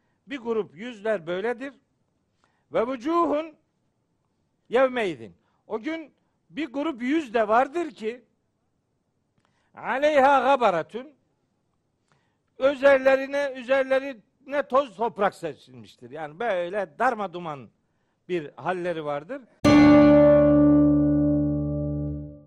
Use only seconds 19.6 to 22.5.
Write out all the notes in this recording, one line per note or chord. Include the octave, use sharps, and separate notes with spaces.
D2 D4 C#5